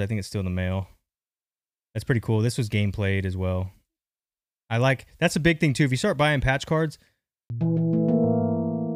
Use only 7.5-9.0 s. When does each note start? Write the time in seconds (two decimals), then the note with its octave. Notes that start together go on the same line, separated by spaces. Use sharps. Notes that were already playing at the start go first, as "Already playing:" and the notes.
Already playing: A#2
7.61 E3
7.77 E3
7.93 A3
8.09 A#3
8.24 A2
8.40 G#2
8.54 G2
8.70 A2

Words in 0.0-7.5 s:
I think it's still in the mail. That's pretty cool. This was game played as well. I like that's a big thing too. If you start buying patch cards